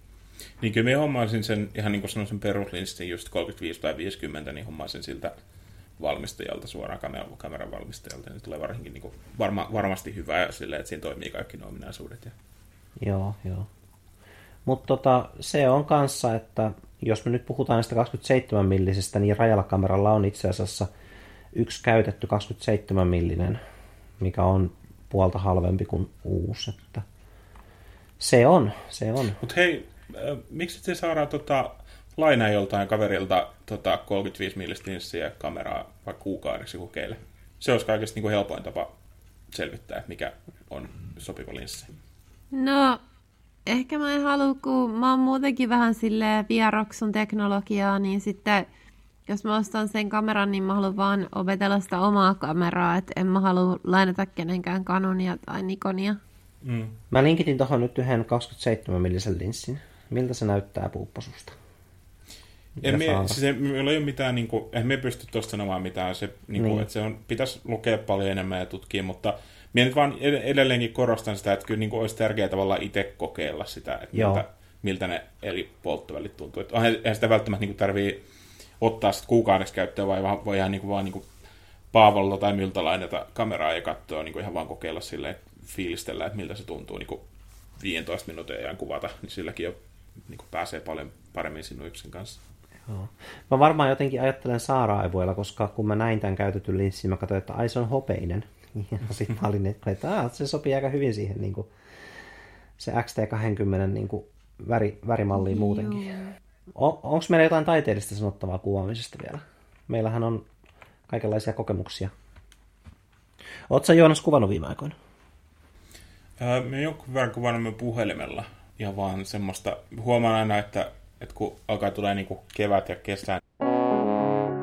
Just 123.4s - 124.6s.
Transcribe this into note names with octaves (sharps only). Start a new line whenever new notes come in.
B2 C#4
G#3
G#2
C#3
F#4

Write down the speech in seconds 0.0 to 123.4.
Niin kyllä mä hommaisin sen, ihan niin kuin sanoin sen peruslinssin, just 35 tai 50, niin hommaisin siltä valmistajalta, suoraan kameran, kameran valmistajalta, niin tulee varsinkin niin kuin varma, varmasti hyvää ja silleen, että siinä toimii kaikki ne ominaisuudet. Ja... Joo, joo. Mutta tota, se on kanssa, että jos me nyt puhutaan näistä 27 millisestä, niin rajalla kameralla on itse asiassa yksi käytetty 27 millinen, mikä on puolta halvempi kuin uusi. Että se on, se on. Mutta hei, äh, miksi te saadaan tota, lainaa joltain kaverilta tota, 35 millistä linssiä kameraa vaikka kuukaudeksi kokeille? Se olisi kaikista niin kuin helpoin tapa selvittää, mikä on sopiva linssi. No, ehkä mä en halua, kun mä oon muutenkin vähän sille vieroksun teknologiaa, niin sitten jos mä ostan sen kameran, niin mä haluan vaan opetella sitä omaa kameraa, että en mä halua lainata kenenkään Canonia tai Nikonia. Mm. Mä linkitin tuohon nyt yhden 27 millisen linssin. Miltä se näyttää puupposusta? En me, siis ei, meillä ei ole mitään, niin kuin, eihän me pysty tuosta sanomaan mitään, se, niin kuin, niin. että se on, pitäisi lukea paljon enemmän ja tutkia, mutta minä nyt vaan edelleenkin korostan sitä, että kyllä niin kuin olisi tärkeää tavallaan itse kokeilla sitä, että miltä, miltä ne eri polttovälit tuntuu. Että eihän sitä välttämättä niin tarvii ottaa sitten kuukaudeksi käyttöön, vai voi ihan niin kuin vaan niin kuin Paavolta tai miltä lainata kameraa ja katsoa, niin kuin ihan vaan kokeilla sille fiilistellä, että miltä se tuntuu niin kuin 15 minuutin ajan kuvata, niin silläkin jo niin kuin pääsee paljon paremmin sinun yksin kanssa. Joo. Mä varmaan jotenkin ajattelen Saara-aivoilla, koska kun mä näin tämän käytetyn linssin, mä katsoin, että ai se on hopeinen. Ja sitten mä olin, että ah, se sopii aika hyvin siihen niin kuin, se XT20 niin kuin, väri, värimalliin muutenkin. On, Onko meillä jotain taiteellista sanottavaa kuvaamisesta vielä? Meillähän on kaikenlaisia kokemuksia. Oletko Joonas kuvannut viime aikoina? Öö, me jonkun verran kuvannut me puhelimella. Ja vaan semmoista, huomaan aina, että, että kun alkaa tulee niin kuin kevät ja kesä,